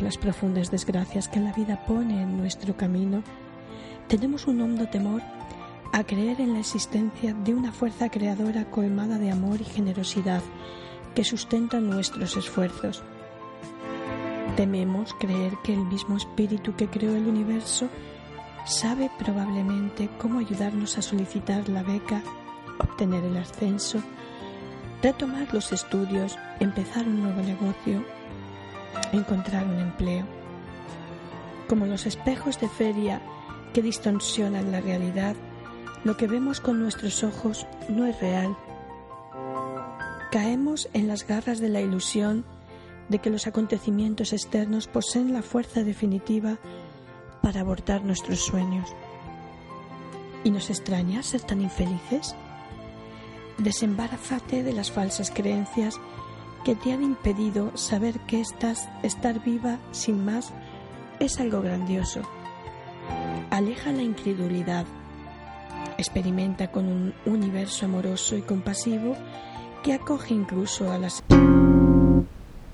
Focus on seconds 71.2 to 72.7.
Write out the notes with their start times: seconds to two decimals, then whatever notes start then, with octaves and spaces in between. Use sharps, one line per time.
71.30 F1 C3 F3 C#4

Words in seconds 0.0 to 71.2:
las profundas desgracias que la vida pone en nuestro camino, tenemos un hondo temor a creer en la existencia de una fuerza creadora colmada de amor y generosidad que sustenta nuestros esfuerzos. Tememos creer que el mismo espíritu que creó el universo sabe probablemente cómo ayudarnos a solicitar la beca, obtener el ascenso, retomar los estudios, empezar un nuevo negocio encontrar un empleo. Como los espejos de feria que distorsionan la realidad, lo que vemos con nuestros ojos no es real. Caemos en las garras de la ilusión de que los acontecimientos externos poseen la fuerza definitiva para abortar nuestros sueños. ¿Y nos extraña ser tan infelices? Desembarázate de las falsas creencias que te han impedido saber que estás, estar viva sin más es algo grandioso. Aleja la incredulidad. Experimenta con un universo amoroso y compasivo que acoge incluso a las